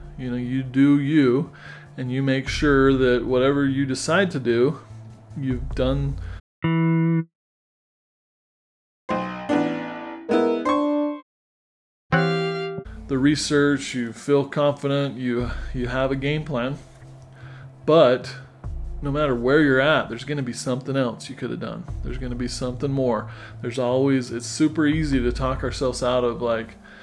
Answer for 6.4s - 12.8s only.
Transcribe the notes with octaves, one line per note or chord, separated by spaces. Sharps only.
E3
B1 C5
A1 B3 D4
G#3 B3 E4 A#4
D4 C5 C#6
E3 C4 G4 C#5 F5 F#5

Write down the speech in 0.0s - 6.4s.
You know, you do you, and you make sure that whatever you decide to do, you've done